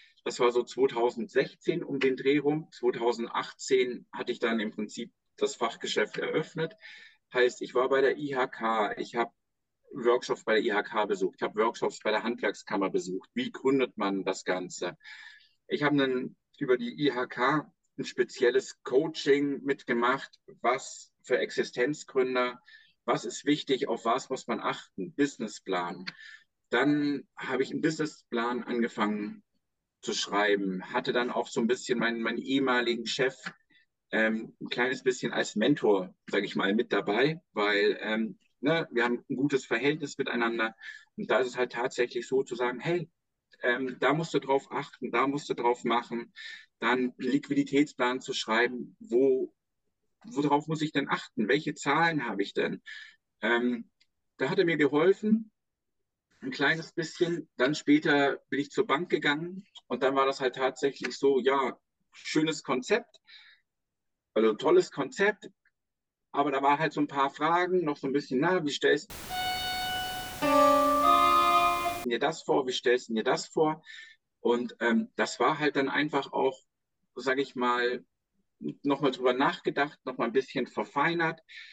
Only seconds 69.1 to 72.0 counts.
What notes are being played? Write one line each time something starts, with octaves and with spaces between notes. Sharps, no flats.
F#5
C#4 D4
F4 F5 D#6